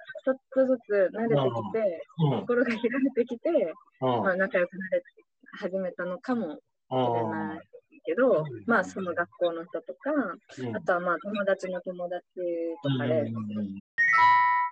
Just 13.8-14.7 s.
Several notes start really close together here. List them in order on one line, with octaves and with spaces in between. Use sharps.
A#6 C#7 B6 E6 B5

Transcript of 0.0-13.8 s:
ちょっとずつ慣れてきて、うん。心が開いてきて、うん。まあ仲良くなれ始めたのかもしれうんないけど、まあその学校の人とか、うん。あとはまあ友達の友達とかで、